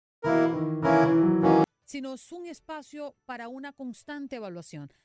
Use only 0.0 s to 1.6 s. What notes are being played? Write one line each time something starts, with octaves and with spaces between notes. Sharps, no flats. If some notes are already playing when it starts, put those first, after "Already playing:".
B2 E3 A#3 E4 A#4
D#3
E3 A#3 C#4 E4 A#4
E3
F#3
D#3 E3 F#3 A#3 C#4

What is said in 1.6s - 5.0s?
sino es un espacio para una constante evaluación.